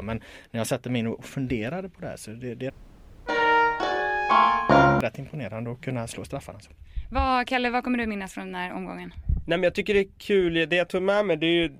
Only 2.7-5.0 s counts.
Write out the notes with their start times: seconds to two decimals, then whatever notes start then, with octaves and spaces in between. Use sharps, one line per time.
3.29 D#3 A#4 D5
3.80 F#4 G#4 D5 G#5
4.29 A3 A#3 A4 G5 C6 C#6
4.69 C#2 C4 A#4 F5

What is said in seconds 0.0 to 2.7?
Men när jag satte mig in och funderade på det här så det, det är